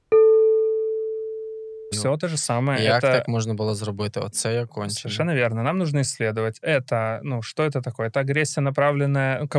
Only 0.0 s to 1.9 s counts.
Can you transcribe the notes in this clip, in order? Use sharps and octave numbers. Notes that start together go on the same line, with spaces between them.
A4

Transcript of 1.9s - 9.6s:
Все то же самое. Як это так можна було зробити? Оце я кончений. совершенно верно. Нам нужно исследовать. Это, ну, что это такое? Это агрессия, направленная...